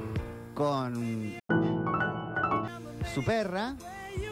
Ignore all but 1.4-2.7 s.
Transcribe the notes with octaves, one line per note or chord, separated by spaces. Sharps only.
B1 A2 E3 A3 F#6
C#6
E6
F#6
F#6
E6
A2 C#6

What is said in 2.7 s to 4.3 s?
su perra,